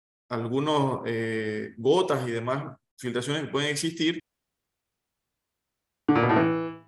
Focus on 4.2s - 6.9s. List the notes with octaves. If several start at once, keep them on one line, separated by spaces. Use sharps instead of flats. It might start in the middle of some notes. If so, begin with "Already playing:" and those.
D3
A#2
B2
A2
E3